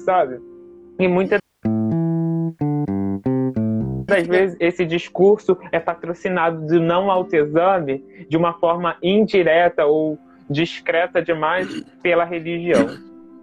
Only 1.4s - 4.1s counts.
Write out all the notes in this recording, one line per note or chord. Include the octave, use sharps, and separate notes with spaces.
A2
E3
D3
G2
C3
A2
C2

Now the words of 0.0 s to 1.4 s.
sabe? E muitas